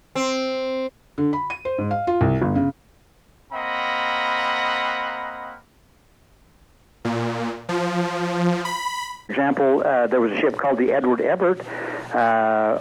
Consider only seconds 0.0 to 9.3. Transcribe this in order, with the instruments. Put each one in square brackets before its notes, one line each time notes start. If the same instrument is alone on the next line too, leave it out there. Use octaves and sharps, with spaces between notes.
[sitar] C4
[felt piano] D3
B5
D#7
C5
G#2
F5
F4
C2
G1
C#3
[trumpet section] A#3 C4 D#5 F#5 A#5 B5
[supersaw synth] A#2
F3
B5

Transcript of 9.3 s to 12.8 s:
example, uh, there was a ship called the Edward Everett, uh,